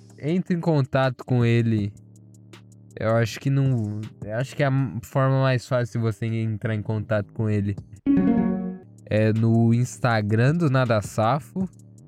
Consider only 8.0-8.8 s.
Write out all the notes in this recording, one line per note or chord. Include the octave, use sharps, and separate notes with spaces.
C#4
F#3
A#3
F#3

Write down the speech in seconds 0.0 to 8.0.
entra em contato com ele. Eu acho que não. Acho que a forma mais fácil de você entrar em contato com ele